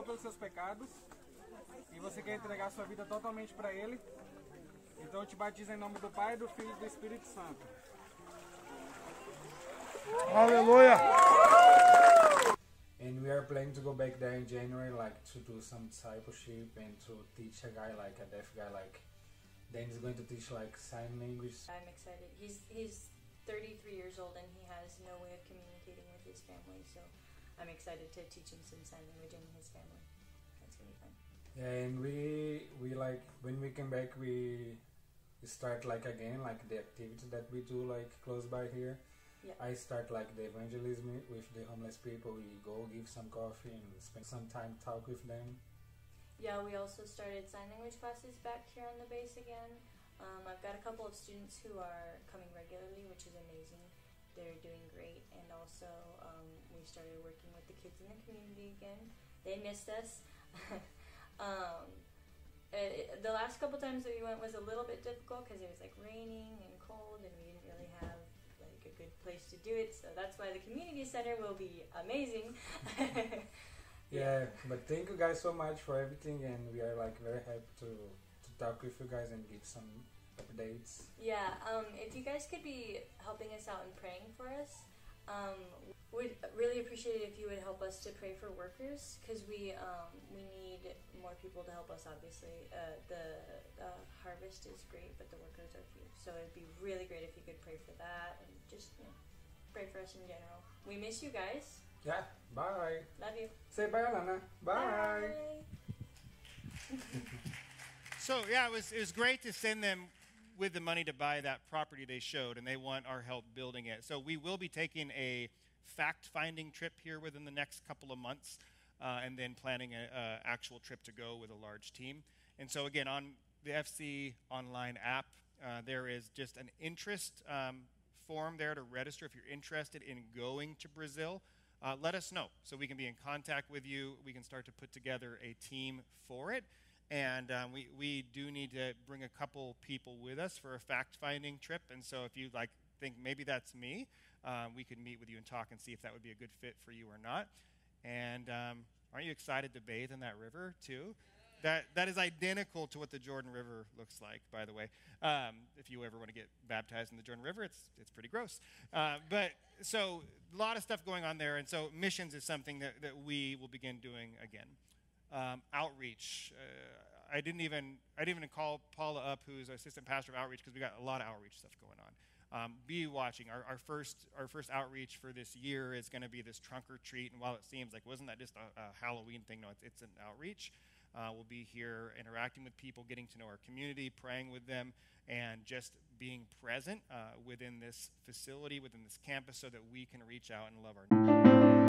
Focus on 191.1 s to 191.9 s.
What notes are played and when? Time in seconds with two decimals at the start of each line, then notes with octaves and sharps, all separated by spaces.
191.11 A2
191.28 D4
191.44 A2 C4
191.61 D4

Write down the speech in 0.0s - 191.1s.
pelos seus pecados e você quer entregar sua vida totalmente para Ele? Então, eu te batizo em nome do Pai, do Filho e do Espírito Santo. Aleluia! and we are planning to go back there in January, like to do some discipleship and to teach a guy like a deaf guy, like Dan is going to teach like sign language. I'm excited. He's he's 33 years old and he has no way of communicating with his family, so I'm excited to teach him some sign language and his family. That's gonna be fun. Yeah, and we we like when we come back, we start like again like the activity that we do like close by here Yeah. I start like the evangelism with the homeless people. We go give some coffee and spend some time talk with them. Yeah, we also started sign language classes back here on the base again. Um, I've got a couple of students who are coming regularly, which is amazing. They're doing great, and also um, we started working with the kids in the community again. They missed us. um, it, the last couple times that we went was a little bit difficult because it was like raining and cold, and we didn't really have like a good place to do it. So that's why the community center will be amazing. Yeah, but thank you guys so much for everything, and we are like very happy to to talk with you guys and give some updates. Yeah, um, if you guys could be helping us out and praying for us, Um, would really appreciate it if you would help us to pray for workers because we um, we need more people to help us. Obviously, uh, the uh, harvest is great, but the workers are few. So it'd be really great if you could pray for that and just you know, pray for us in general. We miss you guys. Yeah, bye. Love you. Say bye, Alana. Bye. So yeah, it was it was great to send them with the money to buy that property they showed, and they want our help building it. So we will be taking a fact-finding trip here within the next couple of months, uh, and then planning an actual trip to go with a large team. And so again, on the FC online app, uh, there is just an interest um, form there to register if you're interested in going to Brazil. Uh, let us know so we can be in contact with you. We can start to put together a team for it. And um, we, we do need to bring a couple people with us for a fact finding trip. And so if you like think maybe that's me, um, we could meet with you and talk and see if that would be a good fit for you or not. And um, aren't you excited to bathe in that river too? That, that is identical to what the Jordan River looks like, by the way. Um, if you ever want to get baptized in the Jordan River, it's, it's pretty gross. Uh, but so, a lot of stuff going on there. And so, missions is something that, that we will begin doing again. Um, outreach. Uh, I didn't even I didn't even call Paula up, who's assistant pastor of outreach, because we got a lot of outreach stuff going on. Um, be watching. Our, our, first our first outreach for this year is going to be this trunk or treat. And while it seems like wasn't that just a, a Halloween thing? No, it's, it's an outreach. Uh, we'll be here interacting with people, getting to know our community, praying with them, and just being present uh, within this facility, within this campus, so that we can reach out and love our